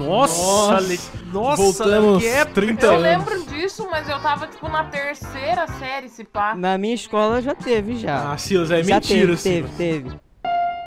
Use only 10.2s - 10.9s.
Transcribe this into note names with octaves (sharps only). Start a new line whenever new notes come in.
F5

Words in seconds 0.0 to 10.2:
Nossa, Nossa. le- nossa, Voltamos que época. 30 Eu anos. lembro disso, mas eu tava, tipo, na terceira série, se pá. Na minha escola já teve, já. Ah, Silas, é já mentira, teve, teve, Silas. teve.